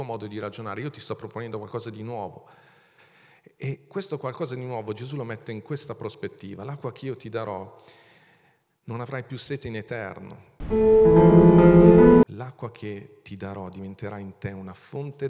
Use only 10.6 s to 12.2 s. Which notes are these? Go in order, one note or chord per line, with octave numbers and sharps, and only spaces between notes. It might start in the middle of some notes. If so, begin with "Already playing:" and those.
A3
E3
F3
G#3
F3
A3
G#3
B3
A3